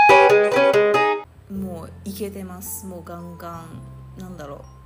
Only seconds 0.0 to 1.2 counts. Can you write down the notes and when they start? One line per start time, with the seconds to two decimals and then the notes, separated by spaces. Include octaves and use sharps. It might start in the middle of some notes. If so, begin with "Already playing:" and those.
Already playing: G#5
0.09 C#4 G4 B4
0.30 G#3
0.52 C#4 G4 B4
0.74 G#3
0.94 D#4 G#4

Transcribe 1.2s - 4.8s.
もういけてます。もうガンガンなんだろ